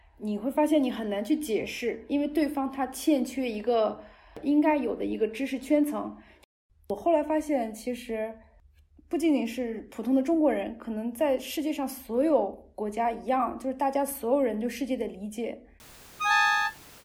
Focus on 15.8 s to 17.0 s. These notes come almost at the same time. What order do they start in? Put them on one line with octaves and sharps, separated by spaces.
D#6 G#5 A5